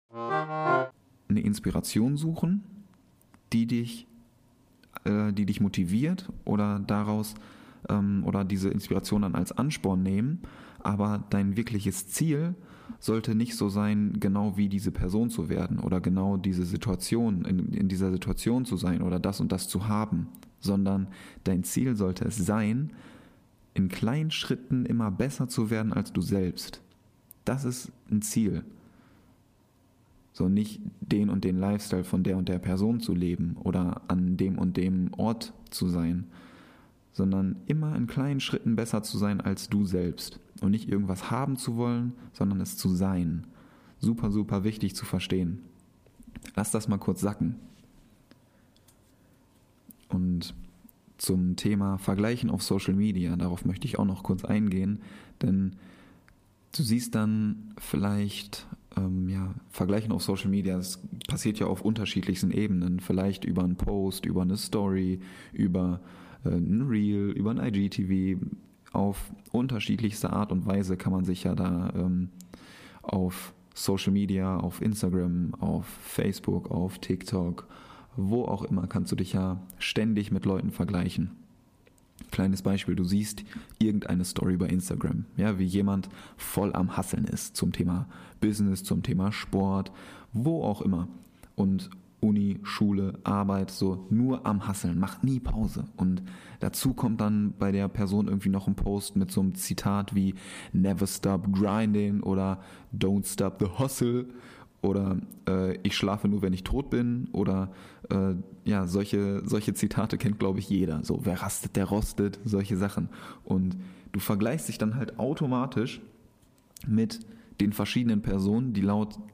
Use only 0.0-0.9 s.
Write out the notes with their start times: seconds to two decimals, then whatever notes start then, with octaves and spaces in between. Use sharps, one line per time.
0.11 A#2
0.28 D#3 G4
0.47 D#3
0.65 C3 F4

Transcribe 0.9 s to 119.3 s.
eine Inspiration suchen, die dich, äh, die dich motiviert oder daraus ähm, oder diese Inspiration dann als Ansporn nehmen, aber dein wirkliches Ziel sollte nicht so sein, genau wie diese Person zu werden oder genau diese Situation, in, in dieser Situation zu sein oder das und das zu haben, sondern dein Ziel sollte es sein, in kleinen Schritten immer besser zu werden als du selbst. Das ist ein Ziel. So nicht den und den Lifestyle von der und der Person zu leben oder an dem und dem Ort zu sein, sondern immer in kleinen Schritten besser zu sein als du selbst und nicht irgendwas haben zu wollen, sondern es zu sein. Super, super wichtig zu verstehen. Lass das mal kurz sacken. Und zum Thema Vergleichen auf Social Media, darauf möchte ich auch noch kurz eingehen, denn du siehst dann vielleicht, ähm, ja, Vergleichen auf Social Media, das passiert ja auf unterschiedlichsten Ebenen, vielleicht über einen Post, über eine Story, über äh, ein Reel, über ein IGTV. Auf unterschiedlichste Art und Weise kann man sich ja da ähm, auf Social Media, auf Instagram, auf Facebook, auf TikTok, wo auch immer, kannst du dich ja ständig mit Leuten vergleichen. Kleines Beispiel, du siehst irgendeine Story bei Instagram, ja, wie jemand voll am Hasseln ist zum Thema Business, zum Thema Sport, wo auch immer. Und Uni, Schule, Arbeit, so nur am Hasseln, macht nie Pause. Und dazu kommt dann bei der Person irgendwie noch ein Post mit so einem Zitat wie Never stop grinding oder Don't stop the hustle oder äh, ich schlafe nur, wenn ich tot bin oder äh, ja, solche, solche Zitate kennt, glaube ich, jeder. So, wer rastet, der rostet, solche Sachen. Und du vergleichst dich dann halt automatisch mit den verschiedenen Personen, die laut